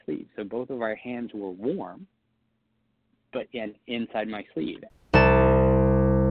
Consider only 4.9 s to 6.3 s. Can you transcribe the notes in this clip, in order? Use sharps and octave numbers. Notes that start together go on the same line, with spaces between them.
C2 A5